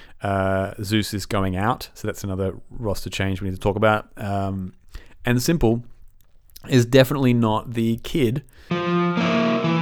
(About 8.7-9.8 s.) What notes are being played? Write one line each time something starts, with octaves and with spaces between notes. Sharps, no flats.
F3
A#3 E4
E3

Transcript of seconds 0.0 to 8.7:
Uh, Zeus is going out, so that's another roster change we need to talk about. Um, and s1mple is definitely not the kid,